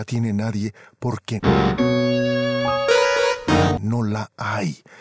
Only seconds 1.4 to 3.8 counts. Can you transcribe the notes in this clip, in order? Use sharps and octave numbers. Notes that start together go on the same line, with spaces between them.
C#2 A2 F#3 G3 A#3
B2 C#5
G#5 D#6
A#4 B4
F#1 C2 F2 D3 A#3 D#4